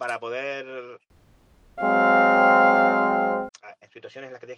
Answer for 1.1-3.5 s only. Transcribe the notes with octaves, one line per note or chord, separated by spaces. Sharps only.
F#3 G#3 C4 F5